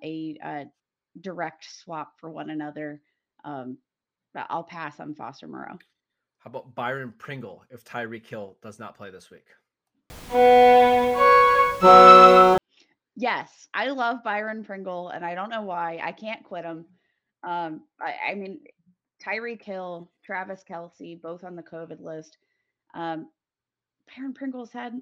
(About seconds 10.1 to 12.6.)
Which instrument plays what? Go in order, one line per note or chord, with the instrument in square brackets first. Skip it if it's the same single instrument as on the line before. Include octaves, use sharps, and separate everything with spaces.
[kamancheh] B3
B4 C#5
[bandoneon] F#3 [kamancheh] B3 E6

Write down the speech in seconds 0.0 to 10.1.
a, a direct swap for one another. Um, I'll pass on Foster Moreau. How about Byron Pringle if Tyreek Hill does not play this week?